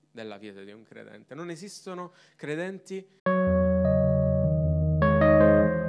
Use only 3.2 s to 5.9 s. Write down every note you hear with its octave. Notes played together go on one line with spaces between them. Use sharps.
F#3 C#5
E2
E2
C#3 D#5
C#3
E2
D#3
E2
D#3
G#3 C#5
D#4 D#5
G#3 C5
E3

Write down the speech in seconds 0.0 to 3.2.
della vita di un credente. Non esistono credenti